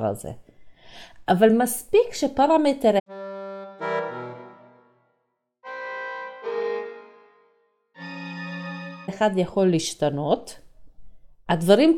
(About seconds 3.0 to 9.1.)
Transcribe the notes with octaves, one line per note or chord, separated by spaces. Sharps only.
G3
E3 G3 E4 A#4
B2
C5 G5 B5
G#3 A#3 A#4
F3 C#4 A#5 D#6 A6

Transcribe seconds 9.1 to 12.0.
אחד יכול להשתנות, הדברים